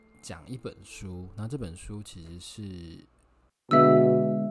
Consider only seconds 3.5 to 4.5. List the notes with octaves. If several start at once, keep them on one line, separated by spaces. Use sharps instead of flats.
B2 D3 G#3 B3 E5 E6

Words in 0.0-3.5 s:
讲一本书，那这本书其实是